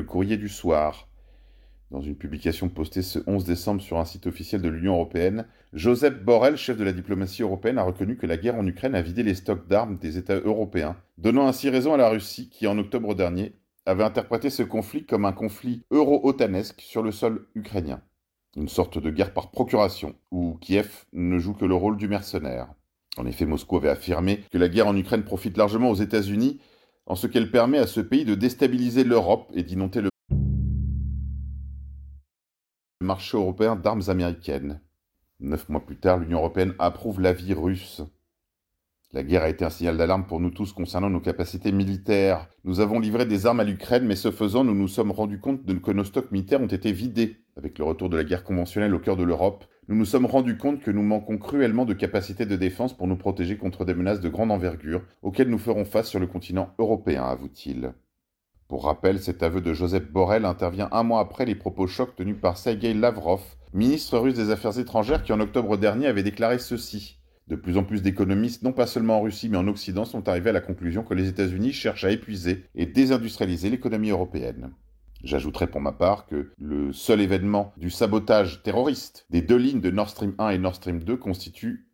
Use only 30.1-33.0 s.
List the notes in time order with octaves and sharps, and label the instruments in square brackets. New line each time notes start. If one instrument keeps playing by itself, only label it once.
[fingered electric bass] C#2 A2 C#3 G3